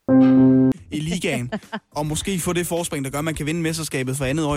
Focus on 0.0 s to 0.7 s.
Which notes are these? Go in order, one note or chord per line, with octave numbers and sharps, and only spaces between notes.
C3 C4
C3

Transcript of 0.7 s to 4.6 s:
i ligaen, og måske få det forspring, der gør, at man kan vinde mesterskabet for andet år